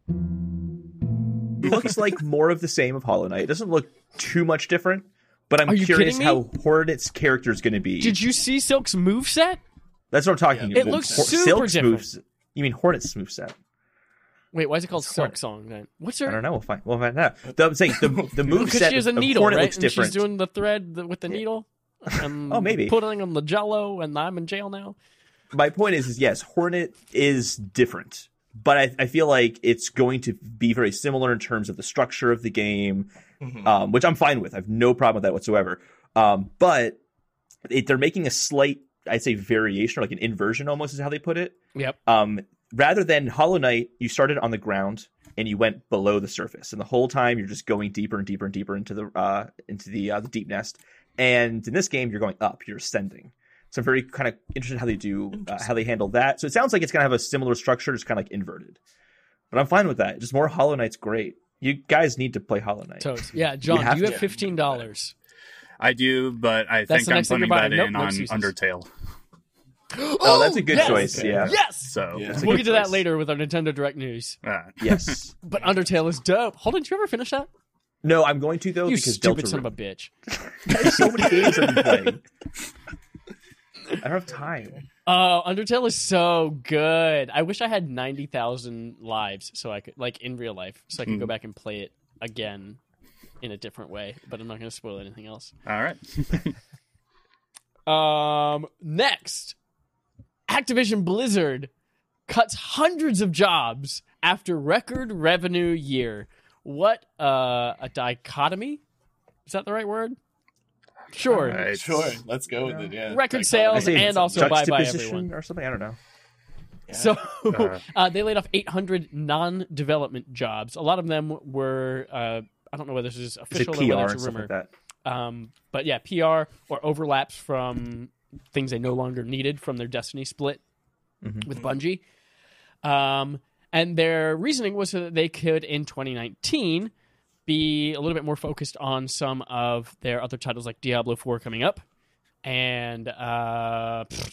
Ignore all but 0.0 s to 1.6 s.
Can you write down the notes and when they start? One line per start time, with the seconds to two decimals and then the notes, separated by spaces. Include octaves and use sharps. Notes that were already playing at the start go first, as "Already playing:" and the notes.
0.08 E2 E3 F3
1.02 A#2 E3 A3